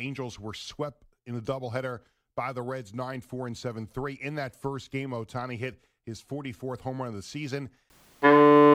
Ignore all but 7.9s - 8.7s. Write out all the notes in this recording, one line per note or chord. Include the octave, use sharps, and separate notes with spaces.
D3